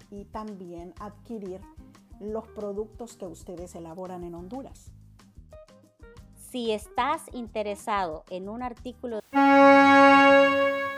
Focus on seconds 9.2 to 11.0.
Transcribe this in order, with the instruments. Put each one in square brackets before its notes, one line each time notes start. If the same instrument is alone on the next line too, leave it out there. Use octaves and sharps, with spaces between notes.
[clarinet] C#4 [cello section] C#5